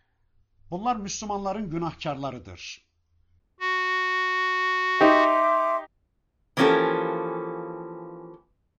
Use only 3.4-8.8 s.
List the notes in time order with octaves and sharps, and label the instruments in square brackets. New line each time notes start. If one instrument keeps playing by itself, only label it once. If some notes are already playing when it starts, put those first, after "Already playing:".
[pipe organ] F#4
[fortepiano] D#4 G4 [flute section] E5 C6 D6
[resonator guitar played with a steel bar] E3 F3 A#3 C#4 G4 A4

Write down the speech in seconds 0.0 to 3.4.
Bunlar Müslümanların günahkarlarıdır.